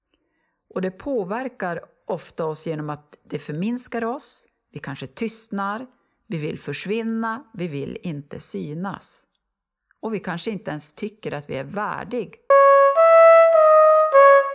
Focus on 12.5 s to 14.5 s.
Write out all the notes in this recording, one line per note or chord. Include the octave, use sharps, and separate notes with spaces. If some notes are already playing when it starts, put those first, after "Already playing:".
Already playing: C#5
E5
D#5
C#5